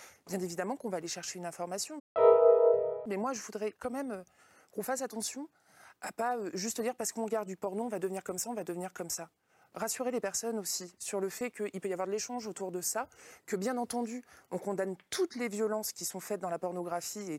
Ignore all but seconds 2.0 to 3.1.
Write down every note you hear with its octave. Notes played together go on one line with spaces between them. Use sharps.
G#4 A#4 B4 D#5 E5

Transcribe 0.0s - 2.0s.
bien évidemment qu'on va aller chercher une information.